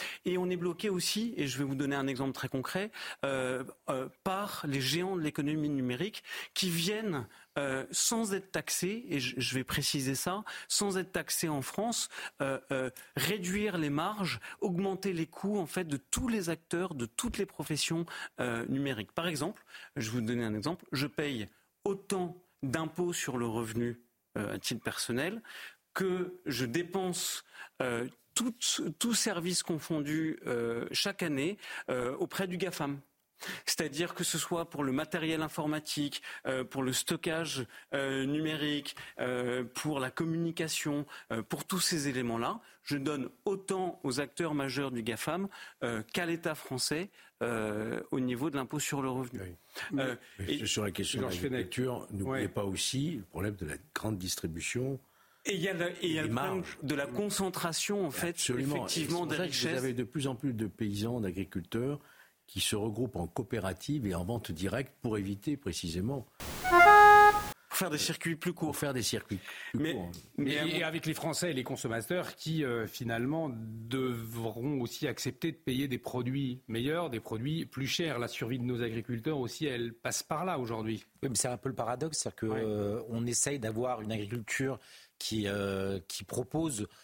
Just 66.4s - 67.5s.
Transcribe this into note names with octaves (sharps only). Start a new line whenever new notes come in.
F#5
F4
F5
G#4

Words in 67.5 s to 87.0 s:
pour faire des circuits plus courts. Pour faire des circuits plus mais, courts. Mais et avec les Français et les consommateurs qui, euh, finalement, devront aussi accepter de payer des produits meilleurs, des produits plus chers. La survie de nos agriculteurs aussi, elle passe par là aujourd'hui. Oui, mais c'est un peu le paradoxe, c'est-à-dire qu'on euh, essaye d'avoir une agriculture qui, euh, qui propose